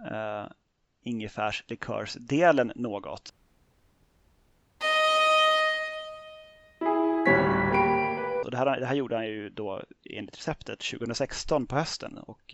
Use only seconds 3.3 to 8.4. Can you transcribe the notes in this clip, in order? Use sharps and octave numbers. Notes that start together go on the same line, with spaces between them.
D#5
E4 G#4
D1 G#1 G3 C#5 B6
A#3 G4 B5 D7
B4